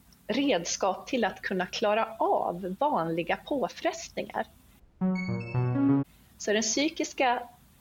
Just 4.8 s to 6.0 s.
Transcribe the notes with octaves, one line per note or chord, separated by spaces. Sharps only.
F#3
C#7
A#2
E7
B2
C#4
C#3